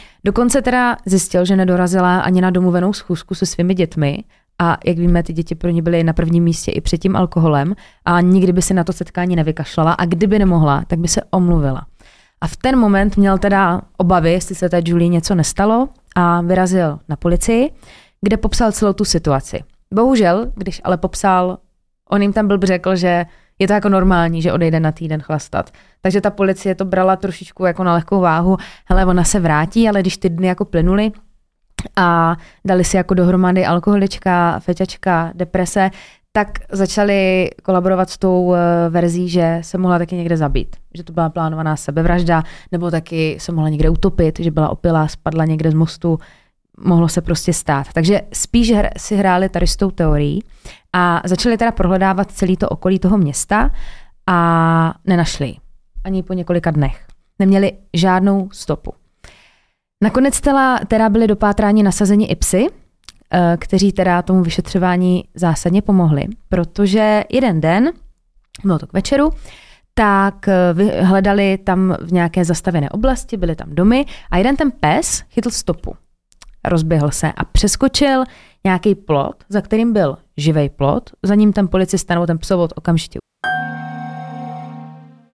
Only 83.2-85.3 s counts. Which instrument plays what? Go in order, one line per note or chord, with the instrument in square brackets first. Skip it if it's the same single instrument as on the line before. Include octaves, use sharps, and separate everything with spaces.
[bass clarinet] D#3 [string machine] A#3 C4 [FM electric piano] F#5 [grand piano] G6